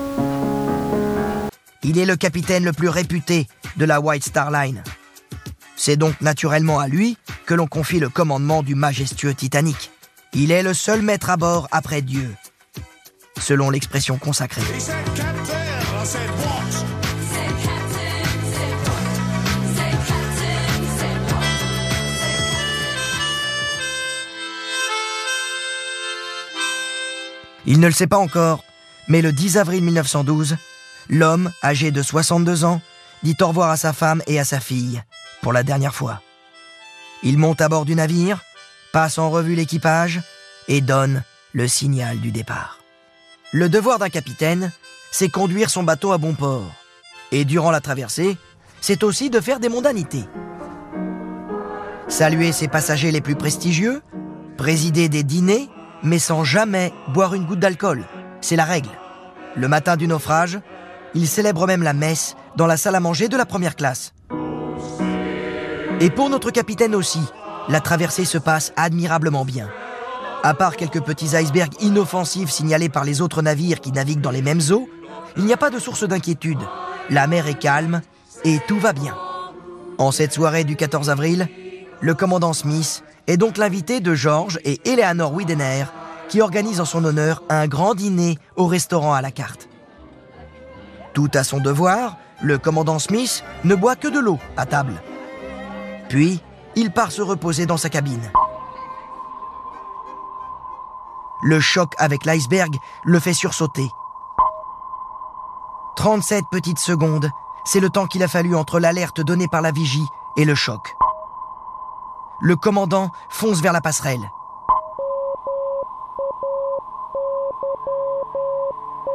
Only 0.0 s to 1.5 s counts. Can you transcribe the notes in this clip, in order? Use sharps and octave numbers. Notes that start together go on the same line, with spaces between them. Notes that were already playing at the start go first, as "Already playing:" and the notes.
Already playing: C#4
C#3
G#3
E2
G#3
D2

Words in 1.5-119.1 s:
Il est le capitaine le plus réputé de la White Star Line. C'est donc naturellement à lui que l'on confie le commandement du majestueux Titanic. Il est le seul maître à bord après Dieu, selon l'expression consacrée. Il ne le sait pas encore, Mais le 10 avril 1912, l'homme, âgé de 62 ans, dit au revoir à sa femme et à sa fille, pour la dernière fois. Il monte à bord du navire, passe en revue l'équipage et donne le signal du départ. Le devoir d'un capitaine, c'est conduire son bateau à bon port. Et durant la traversée, c'est aussi de faire des mondanités. Saluer ses passagers les plus prestigieux, présider des dîners, mais sans jamais boire une goutte d'alcool. C'est la règle. Le matin du naufrage, il célèbre même la messe dans la salle à manger de la première classe. Et pour notre capitaine aussi, la traversée se passe admirablement bien. À part quelques petits icebergs inoffensifs signalés par les autres navires qui naviguent dans les mêmes eaux, il n'y a pas de source d'inquiétude. La mer est calme et tout va bien. En cette soirée du 14 avril, le commandant Smith est donc l'invité de George et Eleanor Widener qui organisent en son honneur un grand dîner au restaurant à la carte. Tout à son devoir, le commandant Smith ne boit que de l'eau à table. Puis, il part se reposer dans sa cabine. Le choc avec l'iceberg le fait sursauter. 37 petites secondes, c'est le temps qu'il a fallu entre l'alerte donnée par la vigie et le choc. Le commandant fonce vers la passerelle.